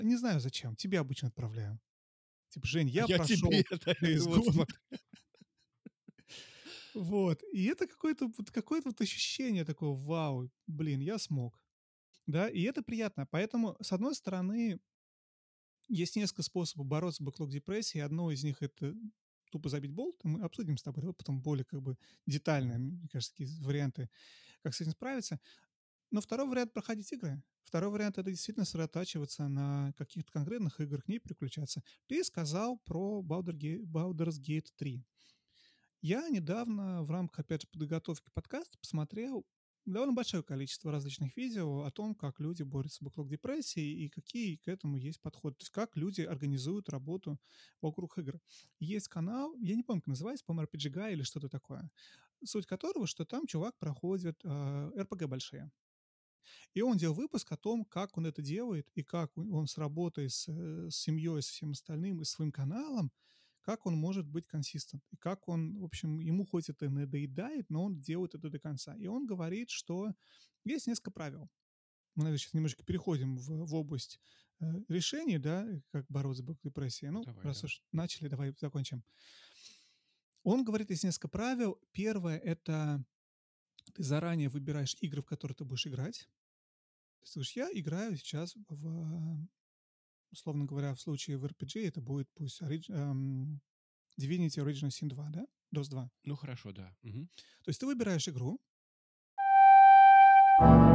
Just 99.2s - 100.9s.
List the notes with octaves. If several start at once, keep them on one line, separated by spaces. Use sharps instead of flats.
G5
C#2 A#2 E3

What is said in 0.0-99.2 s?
Не знаю зачем. Тебе обычно отправляю. Типа, Жень, я, я прошел это Days вот. И это какое-то вот, какое вот ощущение такое, вау, блин, я смог. Да, и это приятно. Поэтому, с одной стороны, есть несколько способов бороться с бэклог-депрессией. Одно из них— это тупо забить болт. Мы обсудим с тобой давай потом более как бы детально, мне кажется, такие варианты, как с этим справиться. Но второй вариант— проходить игры. Второй вариант— это действительно сосредотачиваться на каких-то конкретных играх, не переключаться. Ты сказал про Baldur's Gate, Baldur's Gate 3. Я недавно в рамках, опять же, подготовки подкаста посмотрел довольно большое количество различных видео о том, как люди борются с бэклог-депрессией и какие к этому есть подходы. То есть как люди организуют работу вокруг игр. Есть канал, я не помню, как называется, по-моему, RPG Guy или что-то такое, суть которого, что там чувак проходит э, RPG большие. И он делал выпуск о том, как он это делает, и как он с работой с, э, с семьей, со всем остальным, и своим каналом, как он может быть консистент, и как он, в общем, ему хоть это надоедает, но он делает это до конца. И он говорит, что есть несколько правил. Мы наверное, сейчас немножко переходим в, в область э, решений, да, как бороться с депрессией. Ну, Давай, раз давай. уж начали, давай закончим. Он говорит, есть несколько правил. Первое— это ты заранее выбираешь игры, в которые ты будешь играть. То есть ты говоришь, я играю сейчас в, условно говоря, в случае в RPG это будет пусть origi- эм, Divinity Original Sin 2, да? DOS 2. Ну, хорошо, да. Мгм. То есть ты выбираешь игру,